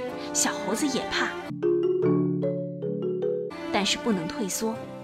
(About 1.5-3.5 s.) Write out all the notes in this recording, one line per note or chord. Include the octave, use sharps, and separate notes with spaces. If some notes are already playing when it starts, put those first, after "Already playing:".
Already playing: C#3 F3 A3 D4
F4 G#4
F#4
C#3 F3 A3 D4 F#4 A4
A4 C#5
C#3 F3 G#3 B3 D4 G#4 B4
F#4 A4
G#4 B4